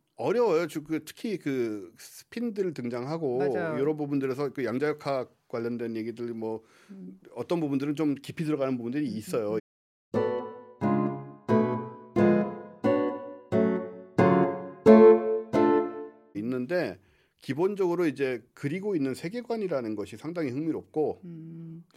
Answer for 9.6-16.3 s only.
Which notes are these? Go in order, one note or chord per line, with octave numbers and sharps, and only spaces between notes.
B3 F#4 A4 D5
C#3 G#3 D4 F4
B2 A3 D4 G#4 B4
D3 F3 G#3 B3 F4
B3 D4 F#4 C#5
F#3 A3 C#4
D3 F#3 C#4 F4 G#4
A3 F4 A4 C#5
A3 D4 F4 A4